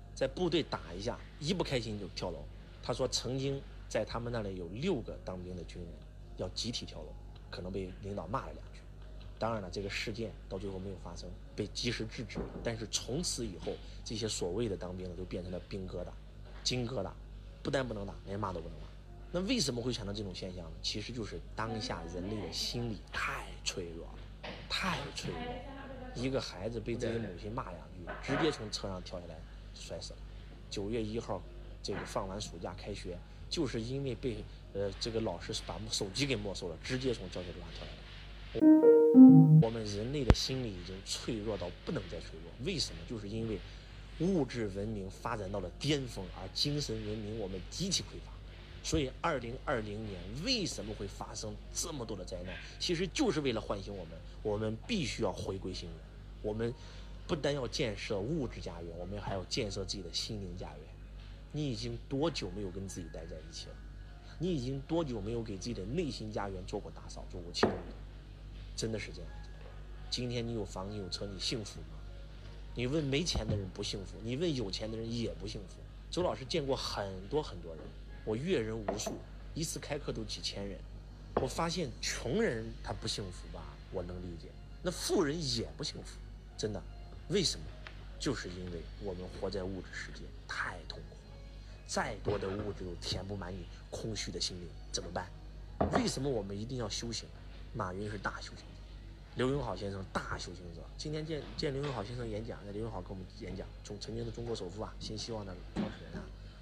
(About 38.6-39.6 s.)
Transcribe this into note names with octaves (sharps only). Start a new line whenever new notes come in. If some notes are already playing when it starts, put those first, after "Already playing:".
D#4
A#4
C4
D#3